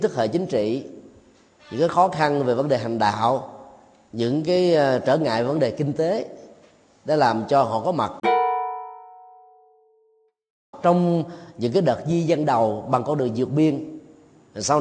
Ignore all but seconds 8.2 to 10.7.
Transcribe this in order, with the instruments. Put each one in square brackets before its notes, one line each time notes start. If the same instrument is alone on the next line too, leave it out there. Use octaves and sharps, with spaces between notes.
[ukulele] A4 A#4 F#5 B5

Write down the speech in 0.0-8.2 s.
thức hệ chính trị, những cái khó khăn về vấn đề hành đạo, những cái ờ, trở ngại về vấn đề kinh tế để làm cho họ có mặt